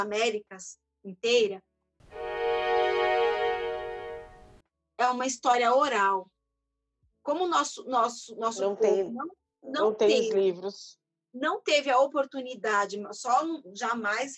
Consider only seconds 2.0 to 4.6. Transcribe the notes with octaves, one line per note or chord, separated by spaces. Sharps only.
F#4 G#4 A#4 D#5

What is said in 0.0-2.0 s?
Américas inteira,